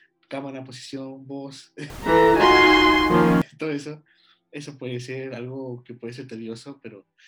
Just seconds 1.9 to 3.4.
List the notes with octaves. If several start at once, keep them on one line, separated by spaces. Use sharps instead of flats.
E3 A4 A#5
D#4 F4 F#4 G#5 C6
D#3 F3 A#3 C#4